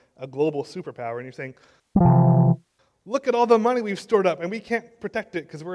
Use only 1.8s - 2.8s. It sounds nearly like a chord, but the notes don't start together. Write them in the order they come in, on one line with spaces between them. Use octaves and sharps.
G3 F3 C3 E3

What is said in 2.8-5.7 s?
look at all the money we've stored up, and we can't protect it because we're